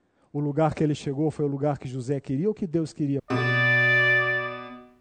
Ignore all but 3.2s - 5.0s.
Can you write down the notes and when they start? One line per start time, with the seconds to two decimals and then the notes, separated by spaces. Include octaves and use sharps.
3.30 B2 D5